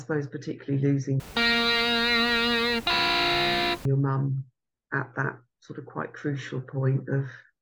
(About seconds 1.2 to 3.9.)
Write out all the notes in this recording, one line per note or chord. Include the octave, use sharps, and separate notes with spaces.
A#3
F4 B4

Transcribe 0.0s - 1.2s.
suppose particularly losing